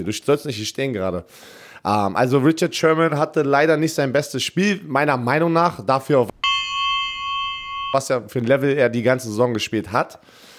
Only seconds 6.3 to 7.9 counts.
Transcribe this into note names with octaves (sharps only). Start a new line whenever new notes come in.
C#6 C7 E7 F#7 G7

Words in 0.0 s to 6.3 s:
Du sollst nicht hier stehen gerade. Ähm, also Richard Sherman hatte leider nicht sein bestes Spiel, meiner Meinung nach, dafür, auf